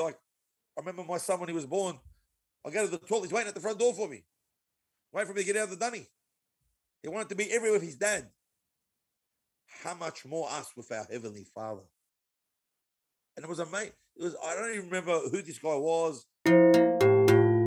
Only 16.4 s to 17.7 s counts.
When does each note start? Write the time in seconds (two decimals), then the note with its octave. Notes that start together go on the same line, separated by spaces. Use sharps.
16.46 F3 E4
16.74 A#3
17.01 A2 G4
17.28 A2 F4